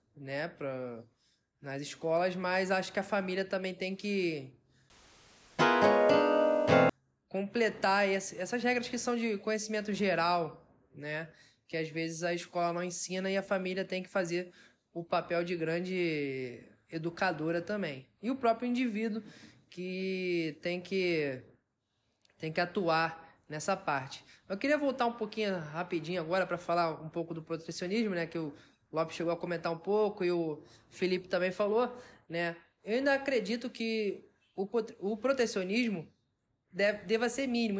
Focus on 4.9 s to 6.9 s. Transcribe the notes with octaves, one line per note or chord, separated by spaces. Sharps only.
B3 E4 F4 G#4 A#4 B4
G#3 G#4 C#5 D#5
D4 D#4
B2 E3 A3 C4 F5